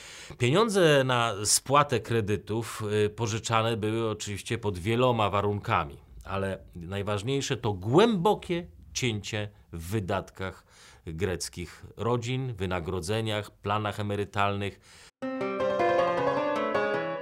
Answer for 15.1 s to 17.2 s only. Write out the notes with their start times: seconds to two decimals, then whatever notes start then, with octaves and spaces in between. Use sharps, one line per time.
15.22 C4
15.41 G3
15.60 G3 C5
15.70 C5
15.79 F4 B4
15.89 C5
15.98 F3 C#5
16.07 C5
16.17 C#3 B4
16.27 C#5
16.37 D4
16.56 A3
16.74 G#3 C#5
16.94 E3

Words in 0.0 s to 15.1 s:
Pieniądze na spłatę kredytów y, pożyczane były oczywiście pod wieloma warunkami, ale najważniejsze to głębokie cięcie w wydatkach greckich rodzin, wynagrodzeniach, planach emerytalnych